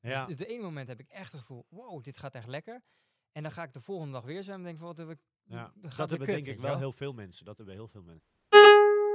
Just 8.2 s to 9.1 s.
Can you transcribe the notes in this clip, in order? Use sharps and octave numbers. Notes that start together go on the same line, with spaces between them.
G#4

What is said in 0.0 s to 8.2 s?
Ja. Dus de ene moment heb ik echt het gevoel, wow, dit gaat echt lekker. En dan ga ik de volgende dag weer zwemmen en denk van, wat heb ik... ja, dat hebben denk ik wel heel veel mensen. Dat hebben heel veel mensen.